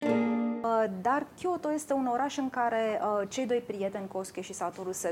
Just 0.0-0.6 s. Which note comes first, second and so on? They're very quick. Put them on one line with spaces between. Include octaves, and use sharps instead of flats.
D4 A#3 G#4